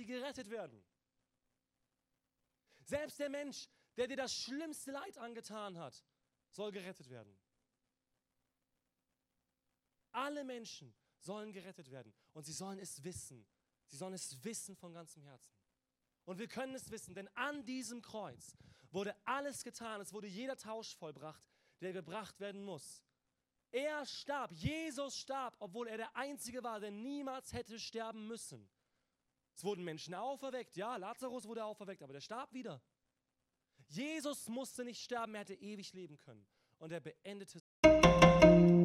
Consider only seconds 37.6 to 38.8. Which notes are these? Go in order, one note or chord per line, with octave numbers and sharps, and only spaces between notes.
D#4
F3 F4
F3 F4
F3 D#4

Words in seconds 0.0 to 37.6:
sie gerettet werden. Selbst der Mensch, der dir das schlimmste Leid angetan hat, soll gerettet werden. Alle Menschen sollen gerettet werden und sie sollen es wissen. Sie sollen es wissen von ganzem Herzen. Und wir können es wissen, denn an diesem Kreuz wurde alles getan, es wurde jeder Tausch vollbracht, der gebracht werden muss. Er starb, Jesus starb, obwohl er der Einzige war, der niemals hätte sterben müssen. Es wurden Menschen auferweckt, ja, Lazarus wurde auferweckt, aber der starb wieder. Jesus musste nicht sterben, er hätte ewig leben können. Und er beendete